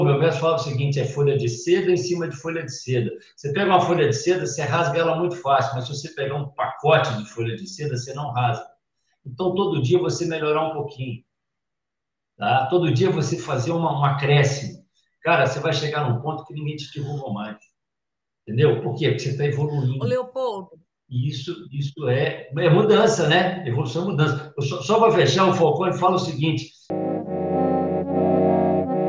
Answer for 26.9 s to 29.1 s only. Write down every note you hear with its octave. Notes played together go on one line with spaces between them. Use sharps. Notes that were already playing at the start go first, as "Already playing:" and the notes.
Already playing: G#2 D#3 F#3
C4
A#3
F2 D#3 F#3 G#3
A#3
C4
F#2 D#3 F#3 C#4
C4
A#3
C4
A#3
D#3 F#3 C4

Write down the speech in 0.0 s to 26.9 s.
meu mestre falava o seguinte, é folha de seda em cima de folha de seda. Você pega uma folha de seda, você rasga ela muito fácil, mas se você pegar um pacote de folha de seda, você não rasga. Então, todo dia você melhorar um pouquinho. Tá? Todo dia você fazer uma, um acréscimo. Cara, você vai chegar num ponto que ninguém te derruba mais. Entendeu? Por quê? Porque você está evoluindo. Ô, Leopoldo. E isso, isso é, é mudança, né? Evolução é mudança. só, só para fechar, o Falcone fala o seguinte,